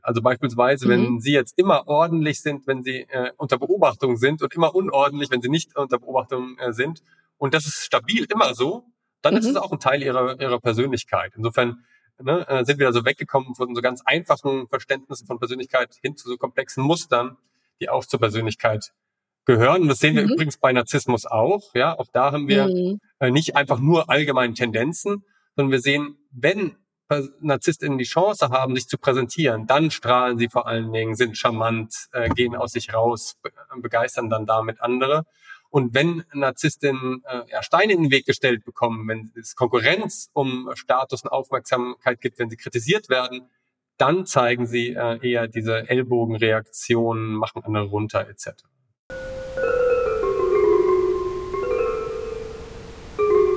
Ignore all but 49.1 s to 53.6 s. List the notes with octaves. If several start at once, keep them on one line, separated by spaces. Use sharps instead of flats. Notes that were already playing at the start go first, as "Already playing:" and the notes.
Already playing: C5
C5
A#4
B4
B4
A#4
A4
G4
F#4
G#4
G4
F4
F#4
F#4
G4
B4
A4
A#4
A4
G#4
F#4
G4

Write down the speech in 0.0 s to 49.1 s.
Also beispielsweise, mhm. wenn Sie jetzt immer ordentlich sind, wenn Sie äh, unter Beobachtung sind und immer unordentlich, wenn Sie nicht unter Beobachtung äh, sind. Und das ist stabil immer so, dann mhm. ist es auch ein Teil Ihrer, Ihrer Persönlichkeit. Insofern ne, äh, sind wir also weggekommen von so ganz einfachen Verständnissen von Persönlichkeit hin zu so komplexen Mustern, die auch zur Persönlichkeit gehören. Und das sehen wir mhm. übrigens bei Narzissmus auch. Ja, auch da haben wir mhm. Nicht einfach nur allgemeine Tendenzen, sondern wir sehen, wenn NarzisstInnen die Chance haben, sich zu präsentieren, dann strahlen sie vor allen Dingen, sind charmant, äh, gehen aus sich raus, be begeistern dann damit andere. Und wenn Narzisstinnen äh, ja, Steine in den Weg gestellt bekommen, wenn es Konkurrenz um Status und Aufmerksamkeit gibt, wenn sie kritisiert werden, dann zeigen sie äh, eher diese Ellbogenreaktionen, machen andere runter etc.